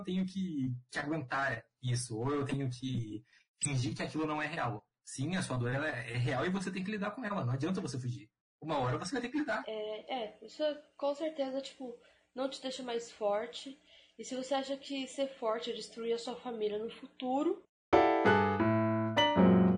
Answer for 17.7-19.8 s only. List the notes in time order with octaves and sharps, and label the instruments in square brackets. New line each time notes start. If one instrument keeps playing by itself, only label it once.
[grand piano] E4 G4 A4 D5 F5 F#5
G2 G#4 A4 F#6
A2
D4 D5 A#5 B6 F#7
F#2 A#2 F#3 G#3 C4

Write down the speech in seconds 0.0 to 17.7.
tenho que, que aguentar isso, ou eu tenho que fingir que aquilo não é real. Sim, a sua dor ela é real e você tem que lidar com ela, não adianta você fugir. Uma hora você vai ter que lidar. É, é, isso com certeza, tipo, não te deixa mais forte. E se você acha que ser forte é destruir a sua família no futuro,